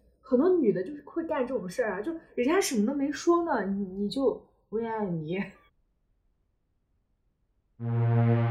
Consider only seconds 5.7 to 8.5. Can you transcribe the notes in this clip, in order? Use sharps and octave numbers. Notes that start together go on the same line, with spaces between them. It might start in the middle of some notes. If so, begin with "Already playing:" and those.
A#2